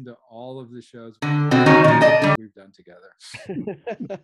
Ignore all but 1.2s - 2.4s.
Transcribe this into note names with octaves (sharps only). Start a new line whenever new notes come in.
D3
B2 C4 F#4
D#3 F#3 C#4 D#4 F#4
A#2 F3
D5 D#5 A5
D3 G3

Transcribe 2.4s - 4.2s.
we've done together.